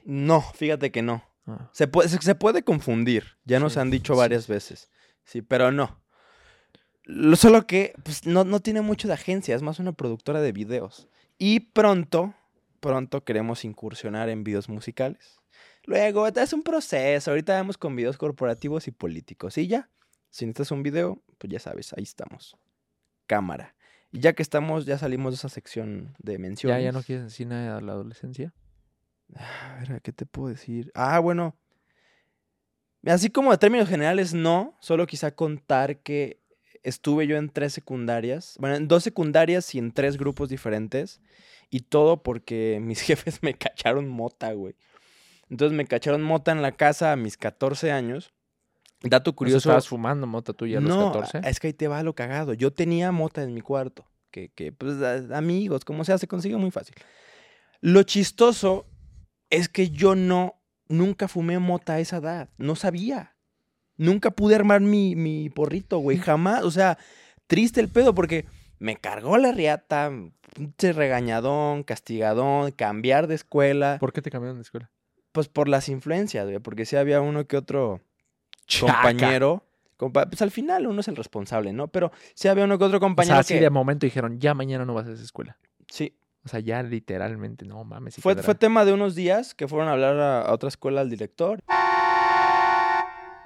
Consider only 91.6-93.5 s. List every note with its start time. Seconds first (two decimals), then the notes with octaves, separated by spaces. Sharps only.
91.70 F4 F#4 F#5 G5 A5 A#5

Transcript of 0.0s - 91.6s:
No, fíjate que no. Ah. Se puede, se, se puede confundir. Ya nos Sí, han dicho sí. varias veces. Sí, pero no. Lo- solo que pues, no, no tiene mucho de agencia, es más una productora de videos. Y pronto, pronto queremos incursionar en videos musicales. Luego, es un proceso. Ahorita vamos con videos corporativos y políticos. Y ya, si necesitas un video, pues ya sabes, ahí estamos. Cámara. Y ya que estamos, ya salimos de esa sección de ¿Ya, menciones. ya no quieres decir nada de la adolescencia? A ver, ¿qué te puedo decir? Ah, bueno. Así como de términos generales, no. Solo quizá contar que estuve yo en tres secundarias. Bueno, en dos secundarias y en tres grupos diferentes. Y todo porque mis jefes me cacharon mota, güey. Entonces me cacharon mota en la casa a mis 14 años. Dato ¿Curioso? curioso. ¿Estabas fumando mota tuya a los no, 14? es que ahí te va lo cagado. Yo tenía mota en mi cuarto. Que, que pues, a- amigos, como sea, se consigue muy fácil. Lo chistoso es que yo no, nunca fumé mota a esa edad. No sabía. Nunca pude armar mi, mi porrito, güey. Jamás. O sea, triste el pedo porque me cargó la riata, pinche regañadón, castigadón, cambiar de escuela. ¿Por qué te cambiaron de escuela? Pues por las influencias, güey. Porque sí había uno que otro Chaca. compañero. compa- pues al final uno es el responsable, ¿no? Pero sí había uno que otro O compañero sea, así que... de momento dijeron, ya mañana no vas a esa escuela. Sí, O sea, ya literalmente, no mames. sí fue, quedará. fue tema de unos días que fueron a hablar a, a otra escuela al director